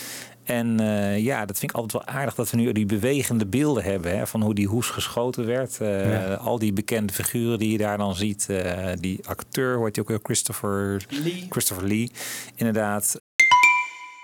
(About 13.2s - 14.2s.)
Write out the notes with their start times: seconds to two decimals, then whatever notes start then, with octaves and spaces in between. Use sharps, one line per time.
13.40 C7
13.51 B5
13.63 D7